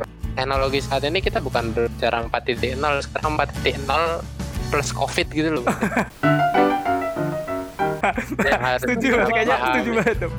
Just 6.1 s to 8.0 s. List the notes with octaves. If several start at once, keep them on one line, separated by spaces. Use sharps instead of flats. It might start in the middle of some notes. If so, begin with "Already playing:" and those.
D3 E5
F5
G3 B3 D4 F#5
G5
F#2 F5
E5
D3 F3 D#5
D#5
F#2 E5
D#3 G3 G5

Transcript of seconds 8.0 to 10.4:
yang harus setuju kayaknya setuju banget tuh.